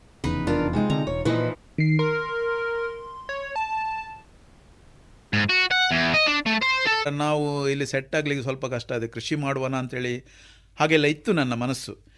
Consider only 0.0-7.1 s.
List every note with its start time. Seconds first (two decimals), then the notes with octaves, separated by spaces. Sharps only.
0.24 F1 E2 C#3 D#4 B4
0.47 D4 F4 A#4
0.73 C3 G#3 D#4
0.90 D3 C4 A#5
1.07 E1 C#5
1.25 A#2 E3 F3 D#4 B4 D#5
1.78 D#3 C7
1.99 A#4 C6
3.29 C#5
3.56 A5
5.33 G#2
5.49 F#4
5.71 F#5
5.91 E2
6.14 D#5
6.26 D4
6.46 A3
6.61 C5
6.85 A4